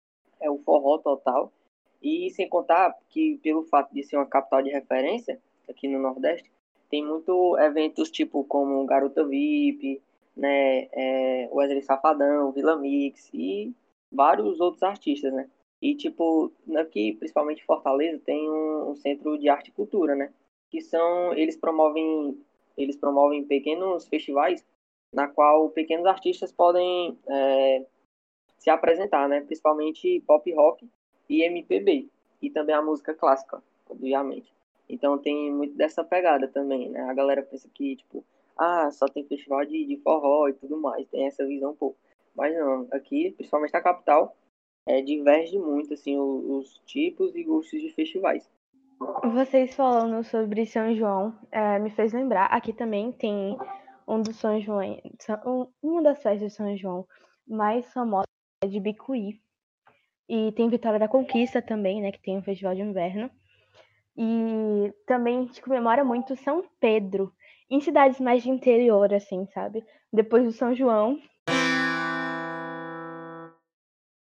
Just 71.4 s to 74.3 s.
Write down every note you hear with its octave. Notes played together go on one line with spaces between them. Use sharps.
E3 C4